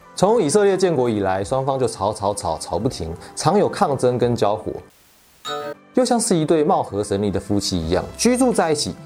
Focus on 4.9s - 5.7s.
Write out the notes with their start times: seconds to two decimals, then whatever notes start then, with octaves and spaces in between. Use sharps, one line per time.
5.45 D3 B3 A5 D#6 E6 F#6
5.60 A#2 D3 D#4